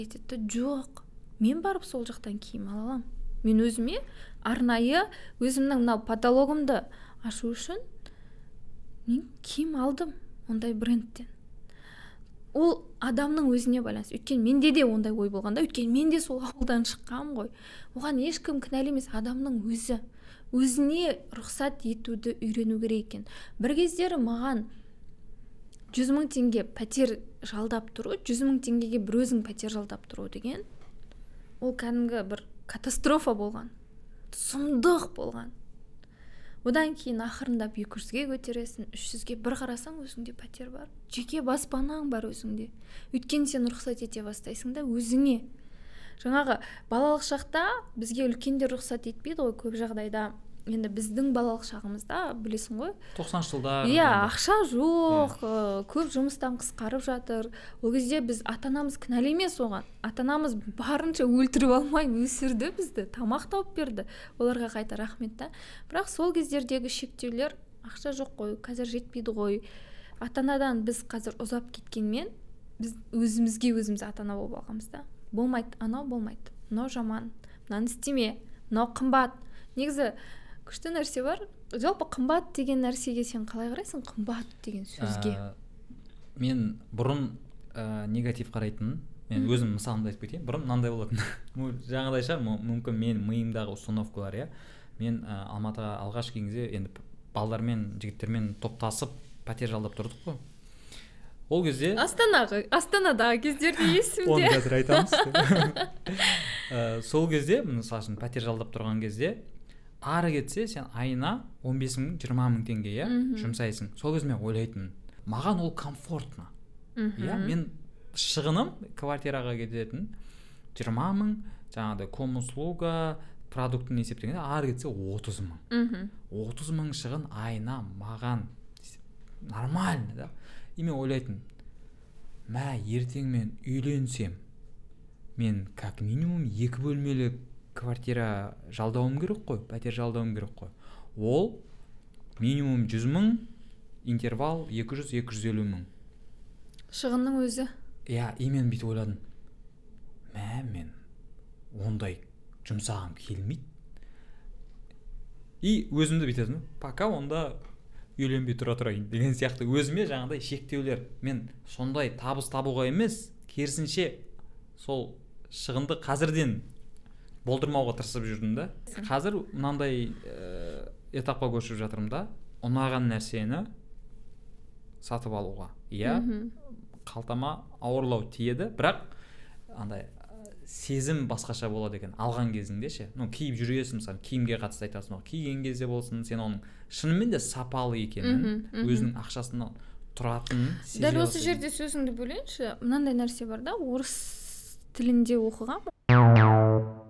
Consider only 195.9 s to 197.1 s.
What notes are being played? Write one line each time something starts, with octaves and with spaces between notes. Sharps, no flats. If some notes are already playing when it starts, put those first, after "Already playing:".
B2
A#2
A2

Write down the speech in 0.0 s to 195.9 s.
кетеді. Жоқ мен барып сол жақтан киім ала аламын. Мен өзіме арнайы өзімнің мынау потологымды ашу үшін мен киім алдым ондай брендтен. Ол адамның өзіне байланысты. Өйткені менде де ондай ой болған да өйткені мен де сол ауылдан шыққанмын ғой. Оған ешкім кінәлі емес адамның өзі. Өзіне рұқсат етуді үйрену керек екен. Бір кездері маған жүз мың теңге пәтер жалдап тұру жүз мың теңгеге бір өзің пәтер жалдап тұру деген ол кәдімгі бір катастрофа болған. Сұмдық болған. Одан кейін ақырындап екі жүзге көтересің үш жүзге. бір қарасаң өзіңде пәтер бар. Жеке баспанаң бар өзіңде. Өйткені сен рұқсат ете бастайсың да өзіңе. Жаңағы балалық шақта бізге үлкендер рұқсат етпейді ғой көп жағдайда. Енді біздің балалық шағымызда білесің ғой. тоқсаныншы жылдар иә ақша жоқ yeah. көп жұмыстан қысқарып жатыр. Ол кезде біз ата анамыз кінәлі емес оған. Ата анамыз барынша өлтіріп алмай өсірді бізді тамақ тауып берді. Оларға қайта рахмет та. Бірақ сол кездердегі шектеулер ақша жоқ қой қазір жетпейді ғой. Ата анадан біз қазір ұзап кеткенмен біз өзімізге өзіміз ата ана болып алғанбыз да. Болмайды анау болмайды. Мынау жаман мынаны істеме мынау қымбат. Негізі күшті нәрсе бар. Жалпы қымбат деген нәрсеге сен қалай қарайсың? Қымбат деген сөзге. Ә, мен бұрын ә, негатив қарайтынмын. Мен өзім мысалымды айтып кетейін. Бұрын мынандай болатын. Жаңағыдай шығар. Мүмкін мен миымдағы установкалар иә. Мен ә, алматыға алғаш келген кезде енді балдармен жігіттермен топтасып пәтер жалдап тұрдық қой. Ол кезде астанаға астанадағы кездерде оны есімде қазір айтамыз. Ә, сол кезде мысалы үшін пәтер жалдап тұрған кезде ары кетсе сен айына 15 мың жиырма мың теңге иә жұмсайсың. Сол кезде мен ойлайтынмын маған ол комфортно. Иә мен шығыным квартираға кететін жиырма мың жаңағыдай комуслуга продуктын есептегенде ары кетсе отыз мың. Мхм отыз мың шығын айына маған нормально да. И мен ойлайтынмын мә ертең мен үйленсем мен как минимум екі бөлмелі квартира жалдауым керек қой пәтер жалдауым керек қой. Ол минимум жүз мың интервал 200-250 мың. Шығынның өзі? Иә и мен бүйтіп ойладым. Мә мен ондай жұмсағым келмейді. И өзімді бүйтетінмін пока онда үйленбей тұра тұрайын деген сияқты. Өзіме жаңағыдай шектеулер. Мен сондай табыс табуға емес керісінше сол шығынды қазірден болдырмауға тырысып жүрдім да. Қазір мынандай ә, этапқа көшіп жатырмын да ұнаған нәрсені сатып алуға. Иә? Қалтама ауырлау тиеді бірақ андай ә, сезім басқаша болады екен алған кезіңде ше. Ну киіп жүресің мысалы киімге қатысты айтасың ғой. Киген кезде болсын сен оның шынымен де сапалы екенін өзінің ақшасынан тұратынын дәл осы жерде сөзіңді бөлейінші. Мынандай нәрсе бар да орыс тілінде оқығам